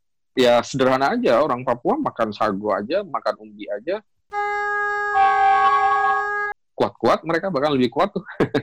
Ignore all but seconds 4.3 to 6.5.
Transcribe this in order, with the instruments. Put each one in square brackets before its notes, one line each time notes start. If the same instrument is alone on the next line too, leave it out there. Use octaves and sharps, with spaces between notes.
[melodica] G#4
[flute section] G5 C#6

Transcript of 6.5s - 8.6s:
kuat-kuat, mereka bahkan lebih kuat tuh